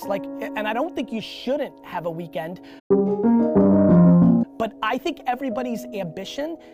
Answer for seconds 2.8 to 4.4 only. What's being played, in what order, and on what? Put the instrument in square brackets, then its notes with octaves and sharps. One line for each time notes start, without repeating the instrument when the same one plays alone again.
[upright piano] G3
G#4
A#3
D#4
G2
D#4
F3
C4
A#2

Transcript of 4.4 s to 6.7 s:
but I think everybody's ambition